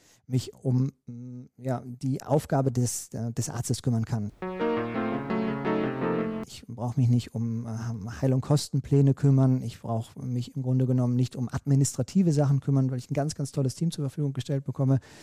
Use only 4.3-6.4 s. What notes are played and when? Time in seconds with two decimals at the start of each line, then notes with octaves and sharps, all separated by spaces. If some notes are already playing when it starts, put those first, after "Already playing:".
4.42 F#3
4.60 A#3 D#4 A#4
4.77 A#2
4.94 A3 C4 F4
5.12 C#3
5.30 F#3 A3
5.48 C#3
5.65 F#3 A3 D#4 A4
5.83 C3
6.01 F3 A#3 D#4 A4
6.18 A3